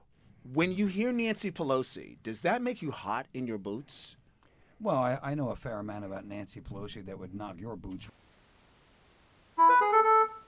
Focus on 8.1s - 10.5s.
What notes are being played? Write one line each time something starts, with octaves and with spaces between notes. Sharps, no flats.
E4
B4
G#4
A4
A4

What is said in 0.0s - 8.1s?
When you hear Nancy Pelosi, does that make you hot in your boots? Well, I, I know a fair amount about Nancy Pelosi that would knock your boots